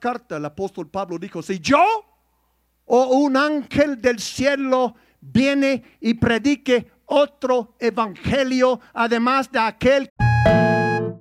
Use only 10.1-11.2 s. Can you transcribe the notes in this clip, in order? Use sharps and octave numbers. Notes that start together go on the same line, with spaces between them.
E2 A#2 G#5
A#2 E3 F3 A3 E5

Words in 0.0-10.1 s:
carta el apóstol Pablo dijo, si yo o un ángel del cielo viene y predique otro evangelio, además de aquel